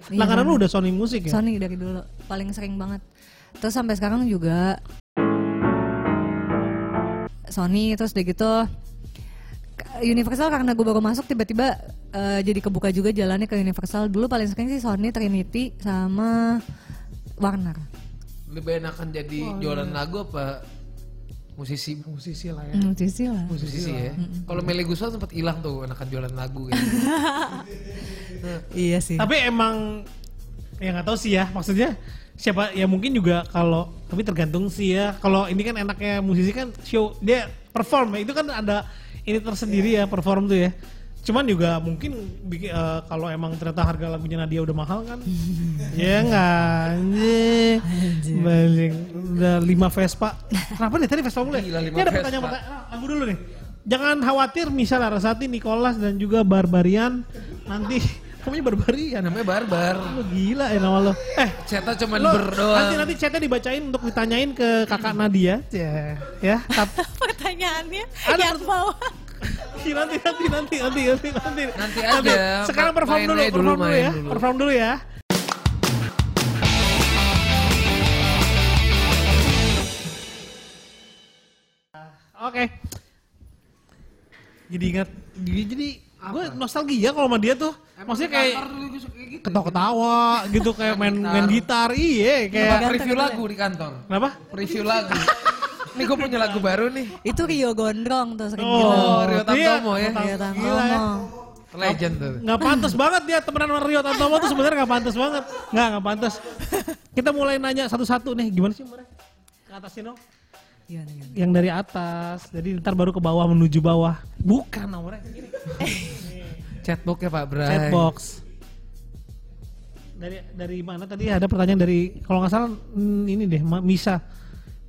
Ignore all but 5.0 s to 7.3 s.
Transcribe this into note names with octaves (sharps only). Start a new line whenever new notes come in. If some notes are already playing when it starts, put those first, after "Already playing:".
A2 E3 G#3 C#4
C2 A#2 F#3 A3 C#4
F#2 D#3 G#3
A1 A2 E3 G3
A1 A2 F3 A3